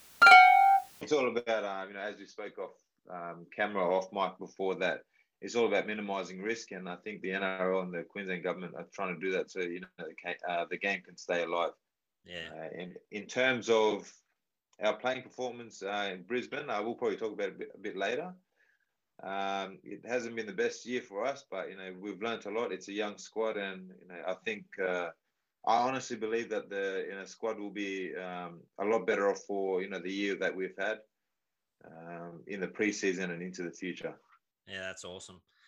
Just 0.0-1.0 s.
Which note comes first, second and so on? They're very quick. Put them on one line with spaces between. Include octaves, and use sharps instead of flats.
F6 G5 F#5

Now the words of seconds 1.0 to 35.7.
It's all about um, you know as we spoke off um, camera off mic before that. It's all about minimising risk, and I think the NRL and the Queensland government are trying to do that so you know the, uh, the game can stay alive. Yeah. Uh, and in terms of our playing performance uh, in Brisbane, I will probably talk about it a bit, a bit later. Um, it hasn't been the best year for us, but you know we've learned a lot. It's a young squad, and you know I think uh, I honestly believe that the you know squad will be um, a lot better off for you know the year that we've had um, in the preseason and into the future. Yeah, that's awesome,